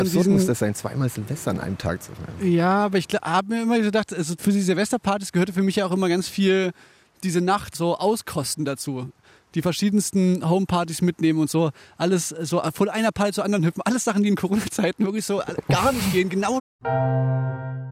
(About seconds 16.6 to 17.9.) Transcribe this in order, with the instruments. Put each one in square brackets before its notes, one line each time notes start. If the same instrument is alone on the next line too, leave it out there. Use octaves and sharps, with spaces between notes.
[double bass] C3 [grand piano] A#4 E5 G5